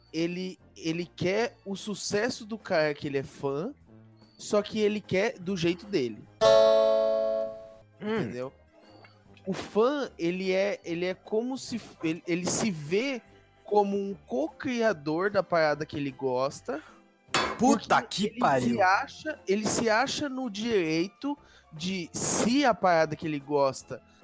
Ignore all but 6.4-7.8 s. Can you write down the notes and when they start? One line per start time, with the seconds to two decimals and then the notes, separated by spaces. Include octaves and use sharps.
6.41 A3 C#4